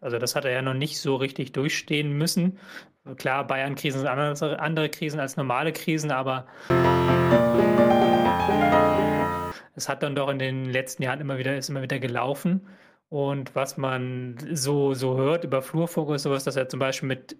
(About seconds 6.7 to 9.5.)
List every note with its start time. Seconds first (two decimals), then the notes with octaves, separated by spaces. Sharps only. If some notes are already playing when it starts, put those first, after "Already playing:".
Already playing: F2 C3 F3
6.84 F2
7.08 C3 F3
7.31 A#2 D5
7.54 F3 G#3
7.78 A#2 D5
7.90 G5
8.02 F3 G#3 G5
8.13 G5
8.25 F2
8.40 G#5
8.48 D3 G#3 G5
8.61 F5
8.72 F2 D#5
8.95 D3 G#3
9.19 F2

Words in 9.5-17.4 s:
es hat dann doch in den letzten Jahren immer wieder, ist immer wieder gelaufen. Und was man so, so hört über Flurfunk ist sowas, dass er zum Beispiel mit